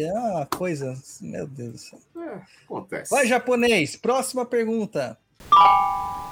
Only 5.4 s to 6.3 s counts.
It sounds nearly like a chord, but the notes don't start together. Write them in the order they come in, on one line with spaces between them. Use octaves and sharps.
D6 B5 G#5 G5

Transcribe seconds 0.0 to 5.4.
É uma coisa. Meu Deus do céu. É, acontece. Vai, japonês. Próxima pergunta.